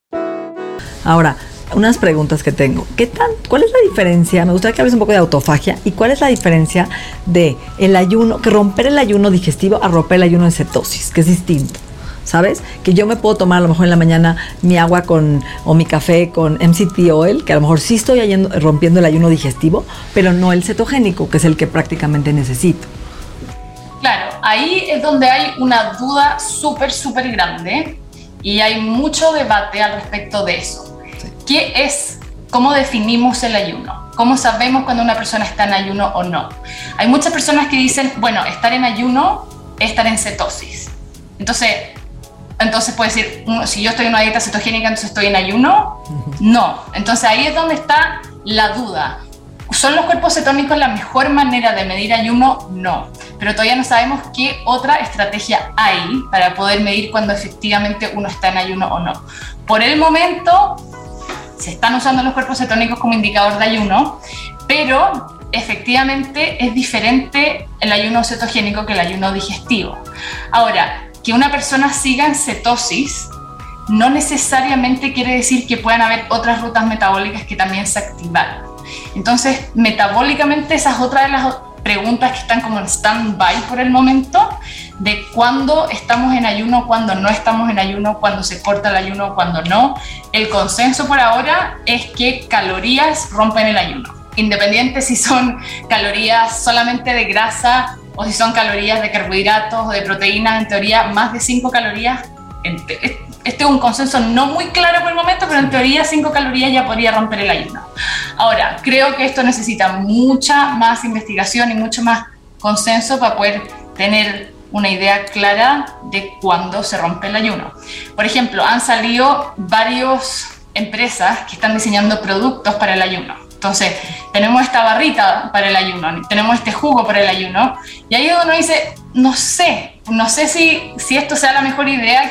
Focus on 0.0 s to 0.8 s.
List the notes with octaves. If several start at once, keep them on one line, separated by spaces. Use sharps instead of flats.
D3 G#3 B3 E4 F#4
D3 G#3 B3 F#4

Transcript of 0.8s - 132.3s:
Ahora, unas preguntas que tengo. ¿Qué tan, ¿Cuál es la diferencia? Me gustaría que hables un poco de autofagia y cuál es la diferencia de el ayuno, que romper el ayuno digestivo a romper el ayuno de cetosis, que es distinto. ¿Sabes? Que yo me puedo tomar a lo mejor en la mañana mi agua con o mi café con MCT oil, que a lo mejor sí estoy rompiendo el ayuno digestivo, pero no el cetogénico, que es el que prácticamente necesito. Claro, ahí es donde hay una duda súper, súper grande y hay mucho debate al respecto de eso. ¿Qué es? ¿Cómo definimos el ayuno? ¿Cómo sabemos cuando una persona está en ayuno o no? Hay muchas personas que dicen, bueno, estar en ayuno es estar en cetosis. Entonces, entonces puede decir, si yo estoy en una dieta cetogénica, entonces estoy en ayuno. No. Entonces ahí es donde está la duda. ¿Son los cuerpos cetónicos la mejor manera de medir ayuno? No. Pero todavía no sabemos qué otra estrategia hay para poder medir cuando efectivamente uno está en ayuno o no. Por el momento, se están usando los cuerpos cetónicos como indicador de ayuno, pero efectivamente es diferente el ayuno cetogénico que el ayuno digestivo. Ahora, que una persona siga en cetosis no necesariamente quiere decir que puedan haber otras rutas metabólicas que también se activaron. Entonces, metabólicamente esa es otra de las preguntas que están como en stand-by por el momento, de cuándo estamos en ayuno, cuándo no estamos en ayuno, cuándo se corta el ayuno, cuándo no. El consenso por ahora es que calorías rompen el ayuno, independiente si son calorías solamente de grasa o si son calorías de carbohidratos o de proteínas, en teoría más de 5 calorías este es un consenso no muy claro por el momento, pero en teoría 5 calorías ya podría romper el ayuno. Ahora, creo que esto necesita mucha más investigación y mucho más consenso para poder tener una idea clara de cuándo se rompe el ayuno. Por ejemplo, han salido varias empresas que están diseñando productos para el ayuno. Entonces, tenemos esta barrita para el ayuno, tenemos este jugo para el ayuno, y ahí uno dice, no sé, no sé si, si esto sea la mejor idea,